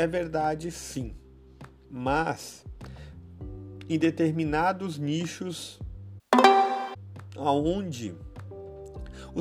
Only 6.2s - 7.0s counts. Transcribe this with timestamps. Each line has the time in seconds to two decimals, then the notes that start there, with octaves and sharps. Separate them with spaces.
6.33 B3
6.38 C5
6.44 G4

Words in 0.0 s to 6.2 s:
verdade sim, mas em determinados nichos